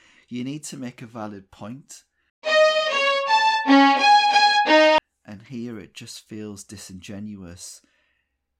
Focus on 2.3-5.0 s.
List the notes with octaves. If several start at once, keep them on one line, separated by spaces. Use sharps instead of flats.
D#5
C#5
A5
C#4
G#5
G#5
D#4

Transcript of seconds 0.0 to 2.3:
you need to make a valid point,